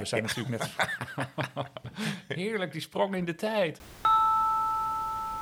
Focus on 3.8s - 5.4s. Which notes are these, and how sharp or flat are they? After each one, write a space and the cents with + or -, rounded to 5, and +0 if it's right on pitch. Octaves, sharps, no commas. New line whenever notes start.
A5 +5 E6 +0